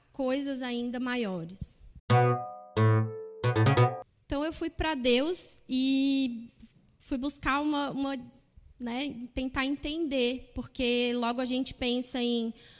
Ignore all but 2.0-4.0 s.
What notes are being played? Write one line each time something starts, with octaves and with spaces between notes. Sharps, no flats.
B2
A2
B2
A2
C#3
B2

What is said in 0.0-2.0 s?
coisas ainda maiores.